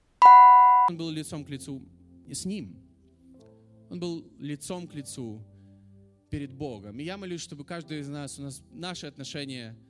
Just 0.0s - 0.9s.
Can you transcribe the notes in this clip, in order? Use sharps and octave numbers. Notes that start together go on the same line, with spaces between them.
F#5 B5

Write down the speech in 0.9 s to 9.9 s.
он был лицом к лицу с ним. Он был лицом к лицу перед Богом. И я молюсь, чтобы каждый из нас, у нас наши отношения